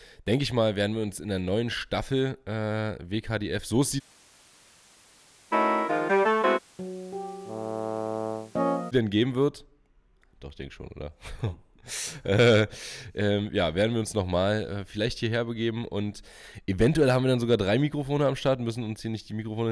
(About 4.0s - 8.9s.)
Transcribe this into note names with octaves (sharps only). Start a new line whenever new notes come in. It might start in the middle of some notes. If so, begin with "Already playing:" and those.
A3 C#4 D#4 E4 F#4 A#4
D#3 F3 G#3 F4
G3
A3
G#3 A3 B3 C4 E4 F#4
F#3
G4
A2
F3 A#3 C#4 D#5